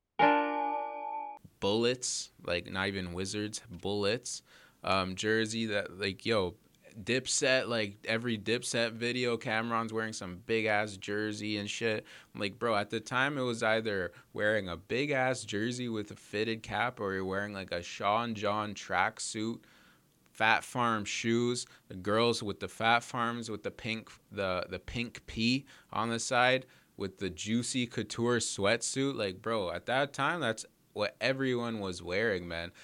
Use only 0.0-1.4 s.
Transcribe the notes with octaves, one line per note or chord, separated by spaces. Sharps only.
D4 F4 A#4 G#5 A5